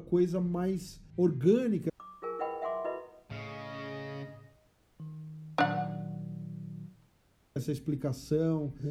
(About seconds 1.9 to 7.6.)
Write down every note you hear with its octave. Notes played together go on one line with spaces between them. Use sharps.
D6
F4 G#4 A#4 G#5
E4 B4 D#5 F#5 G5 B5
E5 F#5 G#5 C6 D6
E4 F#4 A4 B4 D#5 B5
A2 C#3 D#5
D#3
A#2 D#3 F#3 D4 F#5